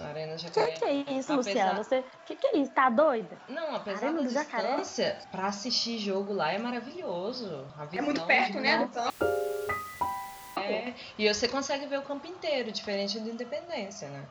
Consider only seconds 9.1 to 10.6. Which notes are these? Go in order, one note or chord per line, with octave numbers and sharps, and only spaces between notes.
G4 G#4 C5 D5 F5 F6
D#6 B6
G5 B5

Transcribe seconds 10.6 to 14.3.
é- E você consegue ver o campo inteiro, diferente do Independência, né?